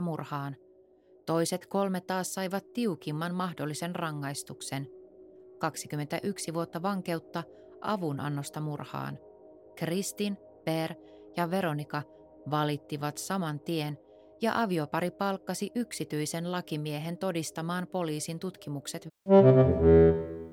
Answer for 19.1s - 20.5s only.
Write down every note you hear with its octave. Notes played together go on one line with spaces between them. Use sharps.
G3
C3
C3
F2
E2